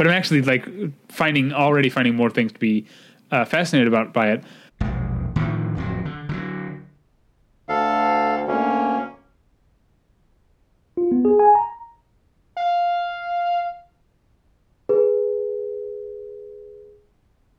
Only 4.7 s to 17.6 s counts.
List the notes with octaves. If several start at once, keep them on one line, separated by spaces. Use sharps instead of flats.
E1 A#1 G#3
A2 D3 D#3 F3
D1 F2 F#3
D3
D3 E3 F#3
D2 A4 F5
D2 A#3 C#4
F4
B3
G#4
G#5
A#5
F5
G#4 B4